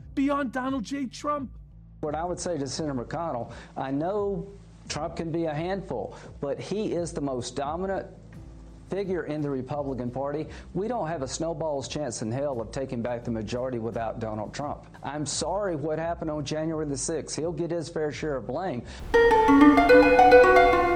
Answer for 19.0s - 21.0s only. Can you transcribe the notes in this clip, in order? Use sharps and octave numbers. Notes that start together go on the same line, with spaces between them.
A#4
A4
C#4
D4
F5
B4
G#5
F#5
B4
F#4
F5
F4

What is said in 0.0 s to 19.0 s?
beyond Donald J. Trump. What I would say to Senator McConnell, I know Trump can be a handful, but he is the most dominant figure in the Republican Party, we don't have a snowball's chance in hell of taking back the majority without Donald Trump. I'm sorry what happened on January the 6th. He'll get his fair share of blame.